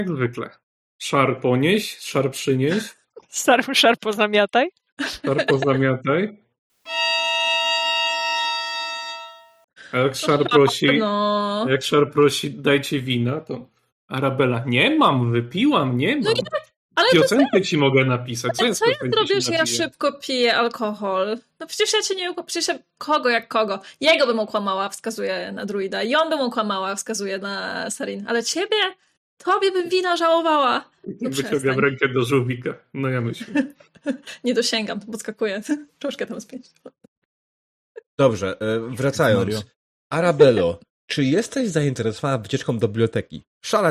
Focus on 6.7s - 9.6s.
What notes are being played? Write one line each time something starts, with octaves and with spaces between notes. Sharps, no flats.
E5 A#5